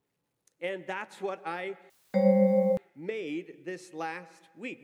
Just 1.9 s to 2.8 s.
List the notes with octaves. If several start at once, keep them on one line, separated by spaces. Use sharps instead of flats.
G3 C5 C#5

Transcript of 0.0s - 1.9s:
And that's what I